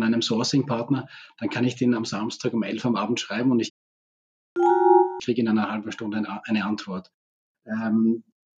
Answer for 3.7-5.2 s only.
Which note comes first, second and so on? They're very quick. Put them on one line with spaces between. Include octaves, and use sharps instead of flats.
F4 G5 G#5 A#5 F#4